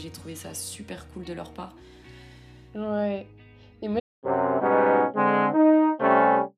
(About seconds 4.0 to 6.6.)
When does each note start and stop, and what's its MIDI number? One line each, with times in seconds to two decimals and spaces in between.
4.24 4.61 42
4.24 4.61 48
4.61 5.05 44
4.61 5.05 47
4.61 5.05 55
4.61 5.05 59
4.61 5.05 61
4.61 5.05 63
5.15 5.49 50
5.15 5.49 56
5.15 5.49 60
5.54 5.91 63
6.00 6.40 48
6.00 6.40 55
6.00 6.40 57
6.00 6.40 60
6.00 6.40 61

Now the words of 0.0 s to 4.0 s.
j'ai trouvé ça super cool de leur part. Ouais. Et moi,